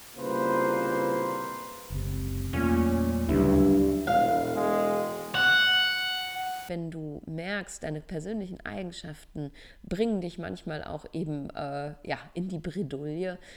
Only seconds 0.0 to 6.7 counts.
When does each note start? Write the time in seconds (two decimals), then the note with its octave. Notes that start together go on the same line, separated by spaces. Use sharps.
0.17 C2 A#2 C#3 A#3 B4 C5
1.90 F#1 C#2 C3
2.53 E2 A#2 F#3 A3 C#4
3.29 D2 G2 C#3 F#3 E4
4.07 E1 F5
4.57 G#3
5.35 F#5